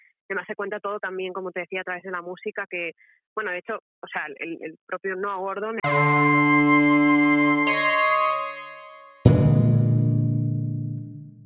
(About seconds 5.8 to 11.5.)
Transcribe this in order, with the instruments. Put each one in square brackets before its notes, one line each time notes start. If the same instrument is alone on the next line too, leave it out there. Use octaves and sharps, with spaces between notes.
[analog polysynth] D3 [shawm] C6
[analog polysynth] C#5 D#5
[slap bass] A#2 D3 E3 G#3